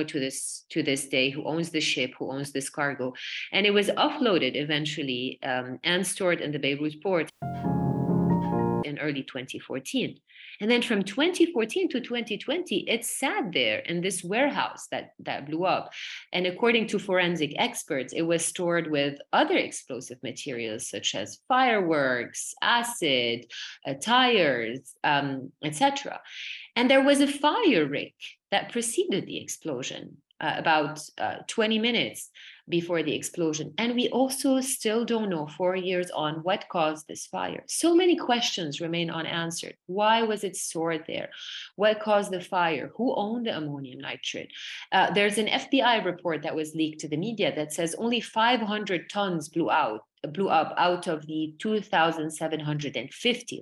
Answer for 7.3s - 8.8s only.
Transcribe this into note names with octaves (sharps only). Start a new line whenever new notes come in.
F1 F5
F2 C#3 F3 G#3 G#5
F1
F2 C#3 F3 G#3
A#1 A#5
G#5
A#2 A#3 F4
A#5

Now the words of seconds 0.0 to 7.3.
to this to this day who owns the ship who owns this cargo. And it was offloaded eventually um, and stored in the beirut port